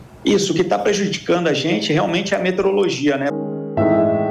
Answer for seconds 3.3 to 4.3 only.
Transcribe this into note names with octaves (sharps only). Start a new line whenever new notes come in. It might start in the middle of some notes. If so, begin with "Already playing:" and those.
Already playing: D#3 G#3 C#4
A2 E3 G#3 D#4 E5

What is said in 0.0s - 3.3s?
Isso, o que está prejudicando a gente realmente é a meteorologia, né?